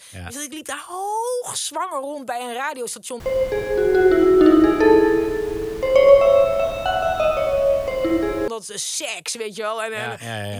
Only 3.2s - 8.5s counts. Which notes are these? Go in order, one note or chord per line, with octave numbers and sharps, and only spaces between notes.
C5
G#4
F#4
F#4
E4
D#4
E4
G#4
A4
C5
C#5
C#5
E5
E5
F#5
E5
D#5
C#5
C5
E4
G#4